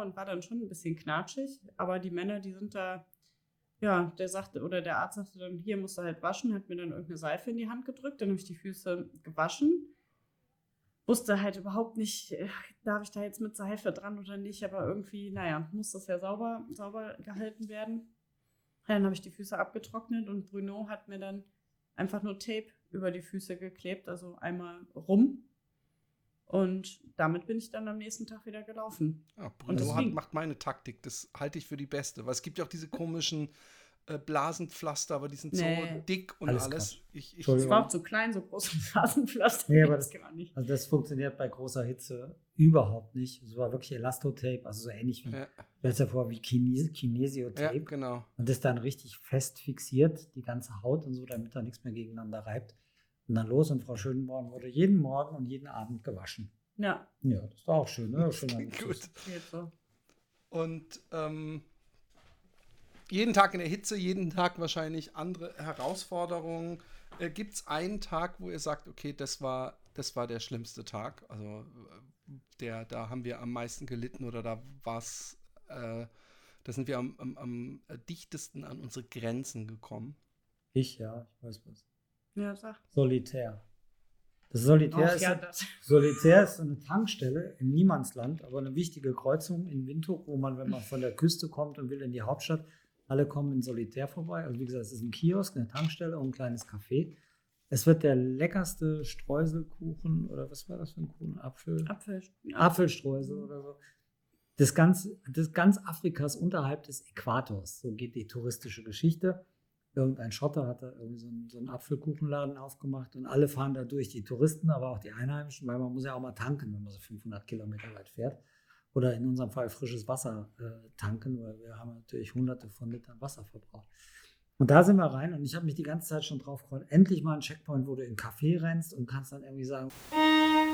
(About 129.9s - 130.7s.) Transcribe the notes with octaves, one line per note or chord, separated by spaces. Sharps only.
D#4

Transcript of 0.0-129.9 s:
Und war dann schon ein bisschen knatschig. Aber die Männer, die sind da, ja, der sagte, oder der Arzt sagte dann, hier musst du halt waschen, hat mir dann irgendeine Seife in die Hand gedrückt, dann habe ich die Füße gewaschen. Wusste halt überhaupt nicht, äh, darf ich da jetzt mit Seife dran oder nicht, aber irgendwie, naja, muss das ja sauber, sauber gehalten werden. Dann habe ich die Füße abgetrocknet und Bruno hat mir dann einfach nur Tape über die Füße geklebt, also einmal rum. Und damit bin ich dann am nächsten Tag wieder gelaufen. Ja, Bruno hat, macht meine Taktik. Das halte ich für die beste. Weil es gibt ja auch diese komischen äh, Blasenpflaster, aber die sind nee. so dick und alles. alles. Ich, ich das war auch zu klein, so große Blasenpflaster. Nee, aber das, nicht. Also das funktioniert bei großer Hitze überhaupt nicht. Es war wirklich Elastotape, also so ähnlich wie, ja. ja vor, wie Kines Kinesiotape. Ja, genau. Und das dann richtig fest fixiert, die ganze Haut und so, damit da nichts mehr gegeneinander reibt. Und dann los und Frau Schönborn wurde jeden Morgen und jeden Abend gewaschen. Ja. Ja, das war auch schön, ne? Schön Gut. Und ähm, jeden Tag in der Hitze, jeden Tag wahrscheinlich andere Herausforderungen. Äh, Gibt es einen Tag, wo ihr sagt, okay, das war, das war der schlimmste Tag? Also der, da haben wir am meisten gelitten oder da war es, äh, da sind wir am, am, am, dichtesten an unsere Grenzen gekommen. Ich, ja, ich weiß was. Ja, sag. Solitär. Das Solitär, Och, ist, ja, das. Solitär ist so eine Tankstelle im Niemandsland, aber eine wichtige Kreuzung in Windhoek, wo man, wenn man von der Küste kommt und will in die Hauptstadt, alle kommen in Solitär vorbei. Also wie gesagt, es ist ein Kiosk, eine Tankstelle und ein kleines Café. Es wird der leckerste Streuselkuchen oder was war das für ein Kuchen? Apfel? Apfel. Apfelstreusel oder so. Das ganz, das ganz Afrikas unterhalb des Äquators. So geht die touristische Geschichte. Irgendein Schotter hat da irgendwie so einen, so einen Apfelkuchenladen aufgemacht und alle fahren da durch, die Touristen, aber auch die Einheimischen, weil man muss ja auch mal tanken, wenn man so 500 Kilometer weit fährt oder in unserem Fall frisches Wasser äh, tanken, weil wir haben natürlich hunderte von Litern Wasser verbraucht. Und da sind wir rein und ich habe mich die ganze Zeit schon drauf gefreut. Endlich mal ein Checkpoint, wo du in einen Café rennst und kannst dann irgendwie sagen,